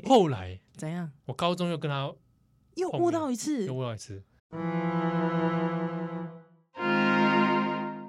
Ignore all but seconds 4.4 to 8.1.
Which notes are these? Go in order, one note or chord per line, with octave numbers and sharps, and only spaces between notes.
E3 F3
D#3 G#3 C4 F4 A#4 C5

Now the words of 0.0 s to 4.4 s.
后来怎样？我高中又跟他又握到一次，又握到一次。